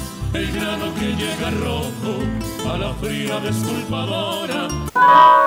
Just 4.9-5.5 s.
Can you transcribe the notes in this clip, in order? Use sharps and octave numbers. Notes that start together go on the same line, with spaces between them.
B4
C#5
D#5
D#4